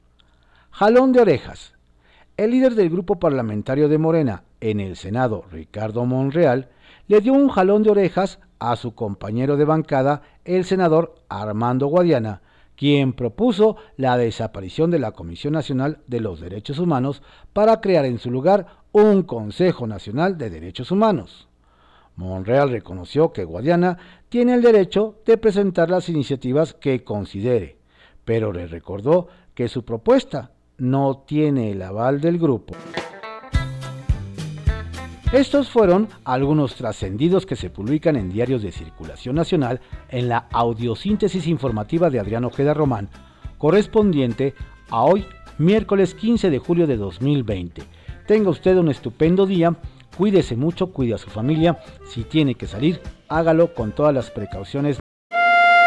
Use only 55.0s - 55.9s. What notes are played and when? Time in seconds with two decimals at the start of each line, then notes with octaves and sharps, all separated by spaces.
55.34 F5